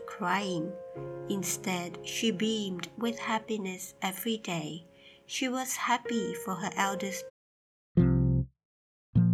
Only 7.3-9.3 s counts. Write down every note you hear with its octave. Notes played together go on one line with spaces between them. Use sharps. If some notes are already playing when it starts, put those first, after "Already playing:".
C2 C3 F3
A#2 F3